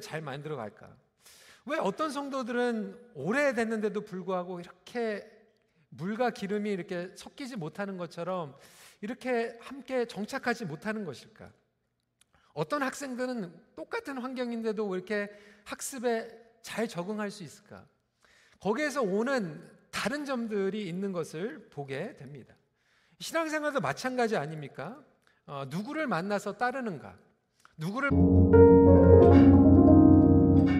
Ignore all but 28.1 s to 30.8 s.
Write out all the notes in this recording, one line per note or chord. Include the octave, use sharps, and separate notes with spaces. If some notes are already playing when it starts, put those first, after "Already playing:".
Already playing: F2 C#3
F#1
G#3
C#3 A#4
F#1
F2 C#5
C5
F#1 A#4
G#4
C3 F4
C#4
C#2
C4
C#2 C#4
D#4
C3
F4
D#3 D#4
C3
D#3
F#3
C#3 C4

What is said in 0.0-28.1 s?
잘 만들어 갈까? 왜 어떤 성도들은 오래됐는데도 불구하고 이렇게 물과 기름이 이렇게 섞이지 못하는 것처럼 이렇게 함께 정착하지 못하는 것일까? 어떤 학생들은 똑같은 환경인데도 왜 이렇게 학습에 잘 적응할 수 있을까? 거기에서 오는 다른 점들이 있는 것을 보게 됩니다. 신앙생활도 마찬가지 아닙니까? 어, 누구를 만나서 따르는가? 누구를